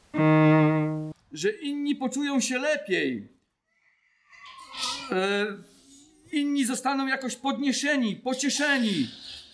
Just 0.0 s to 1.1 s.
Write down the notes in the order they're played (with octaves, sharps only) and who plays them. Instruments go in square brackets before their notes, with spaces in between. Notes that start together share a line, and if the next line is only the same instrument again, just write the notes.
[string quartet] D#3